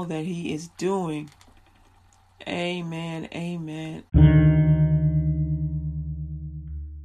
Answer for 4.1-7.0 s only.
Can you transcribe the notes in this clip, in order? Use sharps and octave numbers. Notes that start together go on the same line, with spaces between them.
D2 D3 D#3